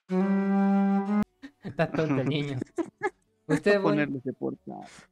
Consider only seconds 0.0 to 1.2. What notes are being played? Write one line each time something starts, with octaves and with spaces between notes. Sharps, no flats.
F#3
G3
G#3